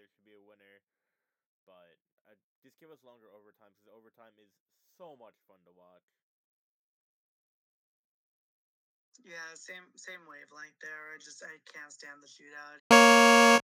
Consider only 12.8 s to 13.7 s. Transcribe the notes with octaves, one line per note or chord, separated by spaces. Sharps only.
A#3 C#5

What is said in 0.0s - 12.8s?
There should be a winner. But uh, just give us longer overtime because overtime is so much fun to watch. Yeah, same same wavelength there. I just I can't stand the shootout.